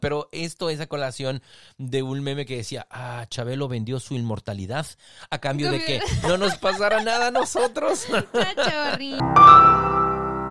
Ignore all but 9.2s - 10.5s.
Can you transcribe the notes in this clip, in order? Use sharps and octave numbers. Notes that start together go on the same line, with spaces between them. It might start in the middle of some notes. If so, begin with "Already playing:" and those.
Already playing: C2 C3 E3
D6
E6